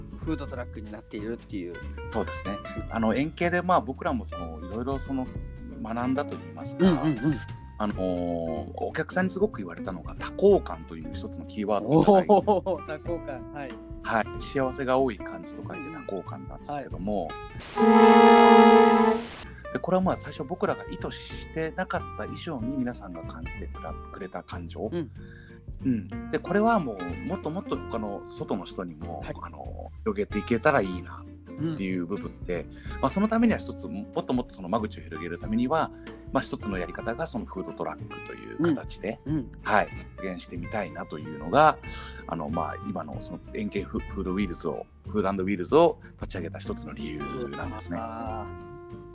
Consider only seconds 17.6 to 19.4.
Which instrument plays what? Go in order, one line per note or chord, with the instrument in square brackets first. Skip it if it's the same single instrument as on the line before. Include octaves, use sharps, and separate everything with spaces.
[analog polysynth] A3 A4 B5 [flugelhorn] A#3 [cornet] G#4